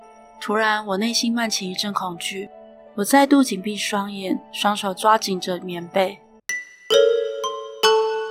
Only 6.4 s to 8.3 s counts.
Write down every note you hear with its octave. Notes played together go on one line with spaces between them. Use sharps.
B6
A4 A#4 C#5
C6
A4 A5 C#6 F#6